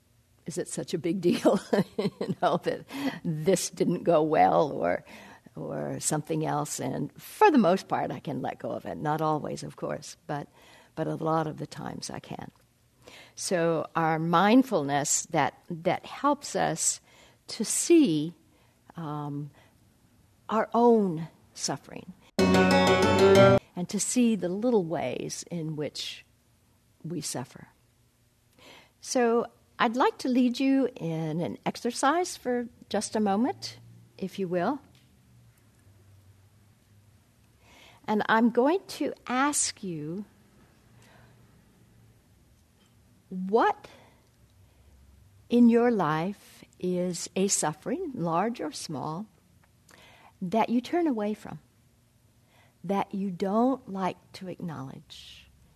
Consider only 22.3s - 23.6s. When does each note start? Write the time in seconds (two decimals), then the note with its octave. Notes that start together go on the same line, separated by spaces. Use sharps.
22.39 F#2 F#4
22.54 F#3
22.71 C#4
22.87 F#3
23.02 G2 A4
23.19 G3
23.35 B2 G3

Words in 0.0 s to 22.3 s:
is it such a big deal, you know, that this didn't go well or or something else? And for the most part, I can let go of it. Not always, of course, but but a lot of the times I can. So our mindfulness that that helps us to see um, our own suffering